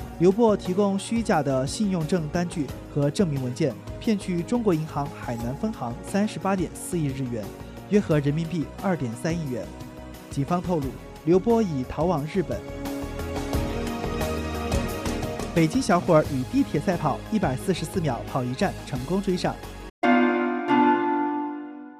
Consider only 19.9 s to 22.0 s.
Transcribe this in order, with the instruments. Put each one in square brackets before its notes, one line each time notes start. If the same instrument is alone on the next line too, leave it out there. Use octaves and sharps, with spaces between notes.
[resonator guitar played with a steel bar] B3 D4 D#4 F4 F5
B3 D4 F4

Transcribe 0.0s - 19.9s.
刘波提供虚假的信用证单据和证明文件，骗取中国银行海南分行三十八点四亿日元，约合人民币二点三亿元。警方透露，刘波已逃往日本。北京小伙儿与地铁赛跑一百四十四秒跑一站，成功追上。